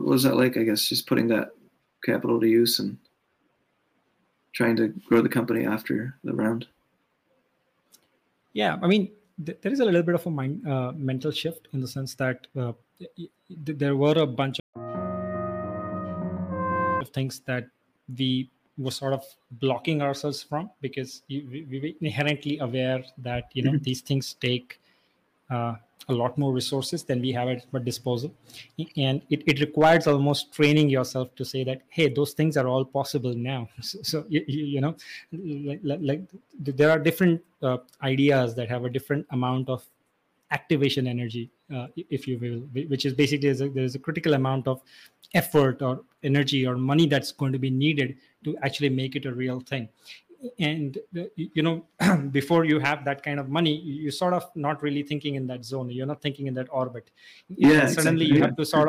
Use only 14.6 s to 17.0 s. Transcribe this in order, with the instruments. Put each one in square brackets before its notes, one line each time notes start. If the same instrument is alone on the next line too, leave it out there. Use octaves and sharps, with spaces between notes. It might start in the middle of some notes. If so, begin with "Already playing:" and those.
[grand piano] A#2 [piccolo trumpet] D#5
[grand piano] F#2
A#2
G#2
F#2
F2
F#2
F#2
[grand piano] G#2 [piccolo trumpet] C5
[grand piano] A#2